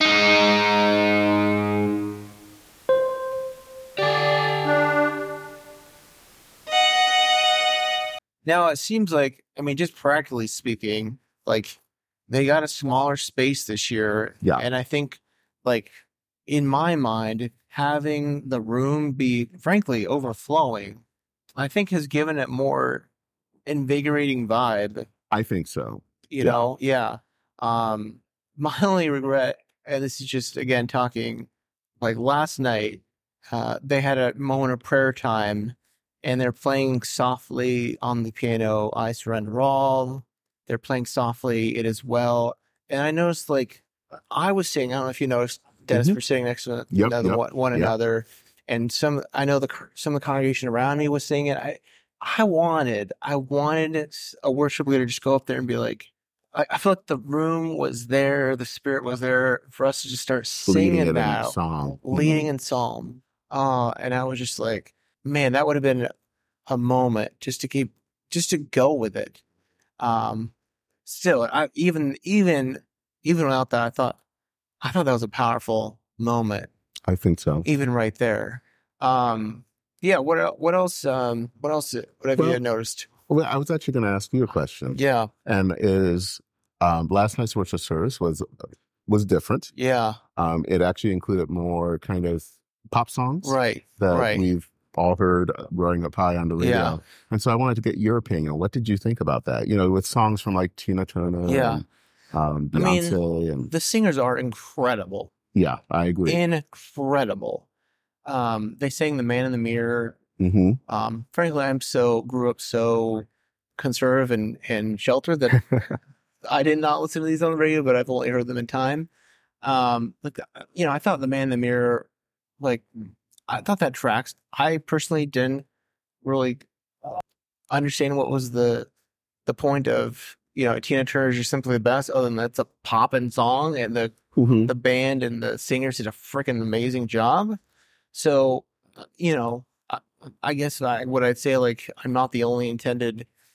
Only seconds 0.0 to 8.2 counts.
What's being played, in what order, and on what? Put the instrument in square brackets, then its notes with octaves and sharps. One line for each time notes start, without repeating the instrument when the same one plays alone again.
[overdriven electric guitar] G#2 D#4
[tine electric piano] C5
[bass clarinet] D3 [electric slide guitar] G4 G#5 [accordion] D5
[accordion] D4
[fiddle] D#5 F#5